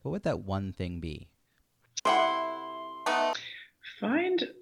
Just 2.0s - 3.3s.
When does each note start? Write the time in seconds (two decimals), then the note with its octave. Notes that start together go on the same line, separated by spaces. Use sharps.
2.05 C3 E4 F#5 C6
3.06 A3 B3 D#4